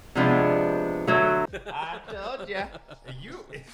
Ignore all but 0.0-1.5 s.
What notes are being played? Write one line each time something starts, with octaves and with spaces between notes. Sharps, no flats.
C3 F3 G#3 B3 D4
D3 F#3 A3